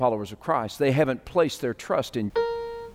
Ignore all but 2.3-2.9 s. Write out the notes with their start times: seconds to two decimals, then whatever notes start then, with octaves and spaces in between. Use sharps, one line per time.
2.36 A#4